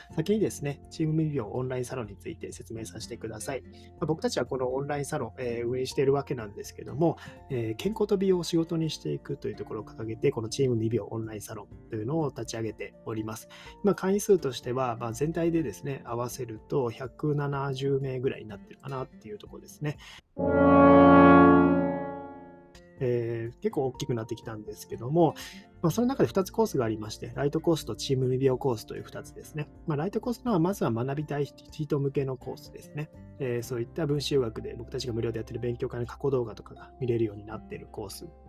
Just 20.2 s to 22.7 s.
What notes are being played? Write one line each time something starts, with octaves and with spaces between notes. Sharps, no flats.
F2 A#2 D3 C#4